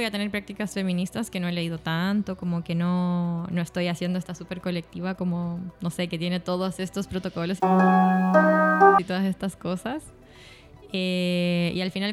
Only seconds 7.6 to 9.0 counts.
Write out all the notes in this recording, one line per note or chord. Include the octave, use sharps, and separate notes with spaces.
F#3
G#5
D#4
G4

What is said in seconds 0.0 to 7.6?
a tener prácticas feministas que no he leído tanto como que no, no estoy haciendo esta super colectiva como no sé que tiene todos estos protocolos